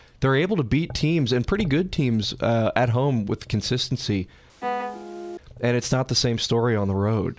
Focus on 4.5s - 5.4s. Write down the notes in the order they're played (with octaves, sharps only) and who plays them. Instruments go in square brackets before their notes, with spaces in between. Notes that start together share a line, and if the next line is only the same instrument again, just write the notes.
[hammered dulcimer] G#3 [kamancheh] B3
[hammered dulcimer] F4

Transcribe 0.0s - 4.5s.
They're able to beat teams and pretty good teams uh, at home with consistency.